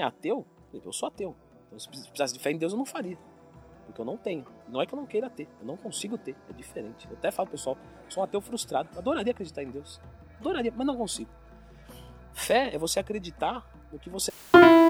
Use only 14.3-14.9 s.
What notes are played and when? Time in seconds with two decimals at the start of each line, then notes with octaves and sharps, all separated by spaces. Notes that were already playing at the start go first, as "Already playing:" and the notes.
14.54 F4
14.62 E4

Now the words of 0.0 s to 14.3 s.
é ateu, eu sou ateu. Então, se precisasse de fé em Deus, eu não faria. Porque eu não tenho. Não é que eu não queira ter, eu não consigo ter. É diferente. Eu até falo pessoal, sou um ateu frustrado. Adoraria acreditar em Deus. Adoraria, mas não consigo. Fé é você acreditar no que você